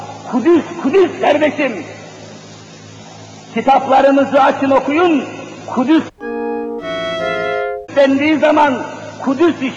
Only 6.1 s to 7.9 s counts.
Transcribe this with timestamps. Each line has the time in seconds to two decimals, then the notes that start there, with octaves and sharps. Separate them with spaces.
6.21 A#3 D4 G#4 A#4 G#5
6.82 A1 F2 F3 F#4 E5
7.19 F4 G#4 C5 F5